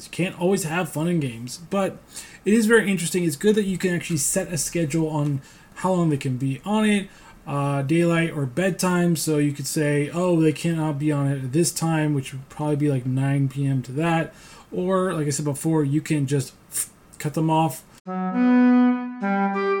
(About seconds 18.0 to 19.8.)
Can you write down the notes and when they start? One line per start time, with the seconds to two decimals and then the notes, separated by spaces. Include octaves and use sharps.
18.06 F#3
18.33 B3
19.21 G3
19.53 G4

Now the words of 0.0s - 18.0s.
You can't always have fun in games. But it is very interesting. It's good that you can actually set a schedule on how long they can be on it, uh, daylight or bedtime. So you could say, oh, they cannot be on it at this time, which would probably be like 9 p.m. to that. Or, like I said before, you can just cut them off.